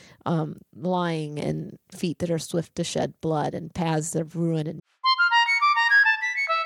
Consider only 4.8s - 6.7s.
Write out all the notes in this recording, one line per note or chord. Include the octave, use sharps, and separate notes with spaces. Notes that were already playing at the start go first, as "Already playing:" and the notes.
C6
F6
A#5
C#7
D6
A#5
G#6
A5
B6
C#7
E5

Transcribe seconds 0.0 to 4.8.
um, lying and feet that are swift to shed blood and paths of ruin and